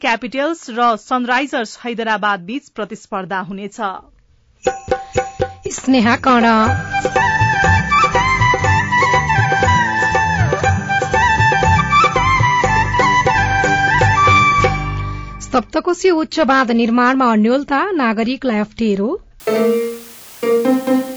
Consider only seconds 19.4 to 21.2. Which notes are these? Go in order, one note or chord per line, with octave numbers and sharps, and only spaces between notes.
A3
A#3
A#3
C4
C4